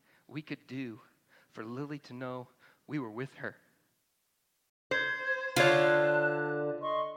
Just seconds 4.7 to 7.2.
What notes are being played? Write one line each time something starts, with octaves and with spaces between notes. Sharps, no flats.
C5 G#6
D3 F4 C5 C#5 A5 F#6
D#5 C6 C#6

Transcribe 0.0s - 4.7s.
we could do for Lily to know we were with her.